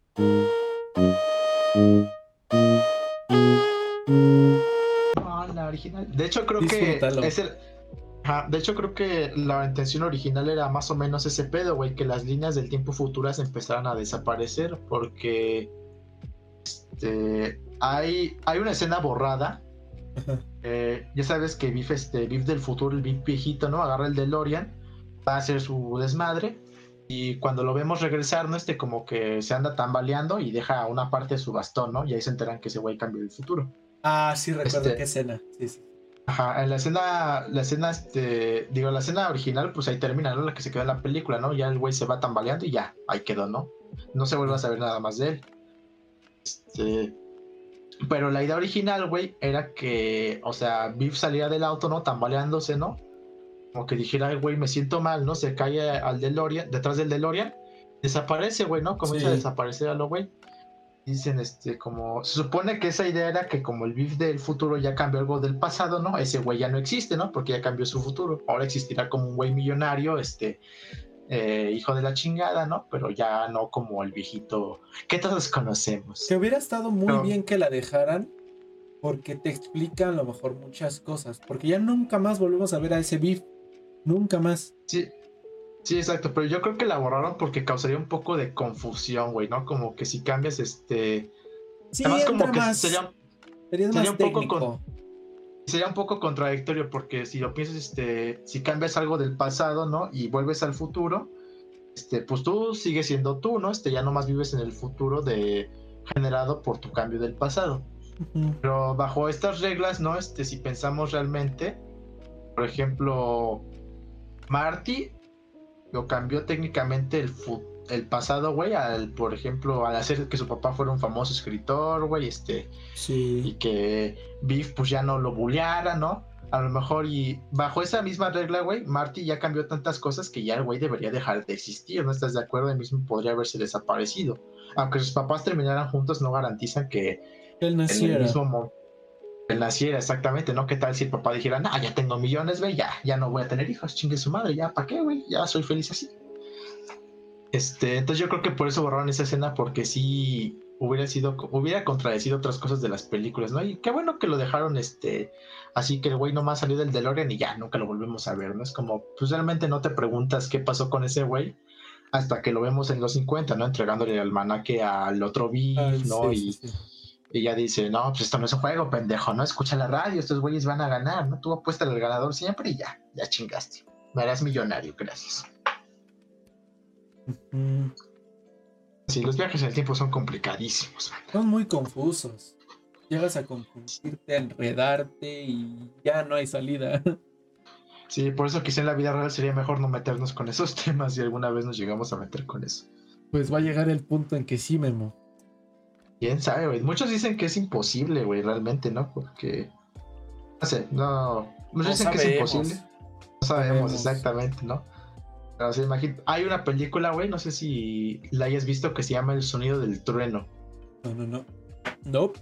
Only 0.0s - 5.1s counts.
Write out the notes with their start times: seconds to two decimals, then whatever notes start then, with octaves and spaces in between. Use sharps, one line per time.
0.18 G#2 A#4
0.96 F#2 D#5
1.75 G#2
2.52 A#2 D#5
3.30 B2 G#4
4.08 C#3 A#4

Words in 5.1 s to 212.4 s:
no, la original. De hecho, creo que es el, de hecho, creo que la intención original era más o menos ese pedo, güey, que las líneas del tiempo futuras empezaran a desaparecer porque este, hay, hay una escena borrada. Eh, ya sabes que Biff, este, del futuro, el Biff viejito, ¿no? Agarra el DeLorean, va a hacer su desmadre y cuando lo vemos regresar, ¿no? Este como que se anda tambaleando y deja una parte de su bastón, ¿no? Y ahí se enteran que ese güey cambió el futuro. Ah, sí, recuerdo este, qué escena. Sí, sí. Ajá, en la escena, la escena, este, digo, la escena original, pues ahí termina, ¿no? La que se quedó en la película, ¿no? Ya el güey se va tambaleando y ya, ahí quedó, ¿no? No se vuelve a saber nada más de él. Este, pero la idea original, güey, era que, o sea, Biff salía del auto, ¿no? Tambaleándose, ¿no? Como que dijera, güey, me siento mal, ¿no? Se cae al DeLorean, detrás del DeLorean, desaparece, güey, ¿no? Comienza a desaparecer a lo güey. Dicen, este, como, se supone que esa idea era que como el Biff del futuro ya cambió algo del pasado, ¿no? Ese güey ya no existe, ¿no? Porque ya cambió su futuro. Ahora existirá como un güey millonario, este, eh, hijo de la chingada, ¿no? Pero ya no como el viejito que todos conocemos. Que hubiera estado muy bien que la dejaran porque te explica a lo mejor muchas cosas, porque ya nunca más volvemos a ver a ese Biff, nunca más. Sí, Sí, exacto, pero yo creo que la borraron porque causaría un poco de confusión, güey, ¿no? Como que si cambias este... Sí, Además como que sería, un poco sería un poco contradictorio porque si lo piensas, este, si cambias algo del pasado, ¿no? Y vuelves al futuro, este, pues tú sigues siendo tú, ¿no? Este, ya nomás vives en el futuro de generado por tu cambio del pasado. Pero bajo estas reglas, ¿no? Este, si pensamos realmente, por ejemplo, Marty lo cambió técnicamente el, el pasado, güey, al, por ejemplo, al hacer que su papá fuera un famoso escritor, güey, este, sí. y que Biff pues ya no lo bulleara, ¿no? A lo mejor y bajo esa misma regla, güey, Marty ya cambió tantas cosas que ya el güey debería dejar de existir, ¿no estás de acuerdo? Mismo podría haberse desaparecido. Aunque sus papás terminaran juntos, no garantizan que él naciera. En el mismo él naciera exactamente, ¿no? ¿Qué tal si el papá dijera, no, ya tengo millones, güey, ya, ya no voy a tener hijos, chingue su madre, ya, ¿para qué, güey? Ya soy feliz así. Este, entonces yo creo que por eso borraron esa escena, porque sí hubiera sido, hubiera contradecido otras cosas de las películas, ¿no? Y qué bueno que lo dejaron, este, así que el güey nomás salió del DeLorean y ya, nunca lo volvemos a ver, ¿no? Es como, pues realmente no te preguntas qué pasó con ese güey hasta que lo vemos en los 50, ¿no? Entregándole el almanaque al otro Biff, ¿no? y y ella dice, no, pues esto no es un juego, pendejo, no escucha la radio, estos güeyes van a ganar, ¿no? Tú apuestas al ganador siempre y ya, ya chingaste. Me harás millonario, gracias. Sí, los viajes en el tiempo son complicadísimos. Son muy confusos. Llegas a confundirte, a enredarte y ya no hay salida. Sí, por eso quizá en la vida real sería mejor no meternos con esos temas si alguna vez nos llegamos a meter con eso. Pues va a llegar el punto en que sí, Memo. Quién sabe, güey. Muchos dicen que es imposible, güey, realmente, ¿no? Porque. No sé, no. Muchos dicen que es imposible. No sabemos, exactamente, ¿no? Pero se imagina. Hay una película, güey, no sé si la hayas visto que se llama El sonido del trueno. No, no, no. No,